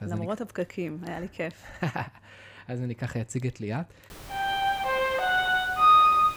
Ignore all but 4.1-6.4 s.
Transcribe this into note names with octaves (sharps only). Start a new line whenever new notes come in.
G5
C5
F#5
D#6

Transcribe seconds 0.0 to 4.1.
למרות אני... הפקקים, היה לי כיף. אז אני ככה אציג את ליאת.